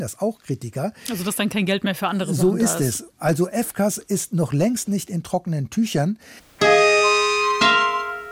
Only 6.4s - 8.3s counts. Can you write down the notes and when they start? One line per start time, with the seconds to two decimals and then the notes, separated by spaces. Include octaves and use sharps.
6.61 G3 G#4 D#5 D#6
7.03 C6
7.61 A#4 E5 F5